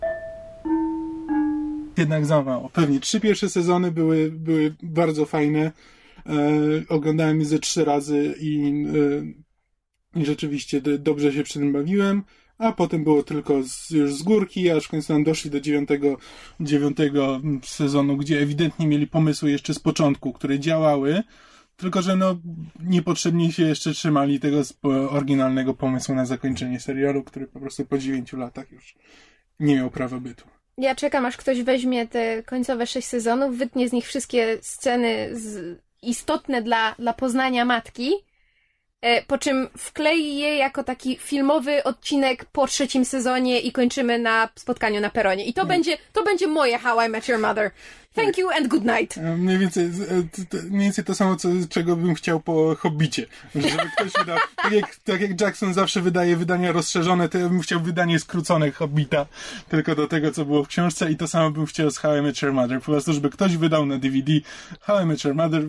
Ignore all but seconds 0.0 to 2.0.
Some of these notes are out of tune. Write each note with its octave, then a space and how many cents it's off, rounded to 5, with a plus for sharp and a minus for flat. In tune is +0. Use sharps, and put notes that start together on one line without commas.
E5 -10
E4 -45
D4 +45